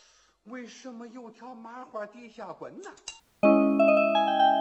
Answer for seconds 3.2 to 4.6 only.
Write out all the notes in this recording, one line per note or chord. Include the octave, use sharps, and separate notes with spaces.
G#3 C#4 E4 D#5
E5
D#5
E5
G#5
G5
G5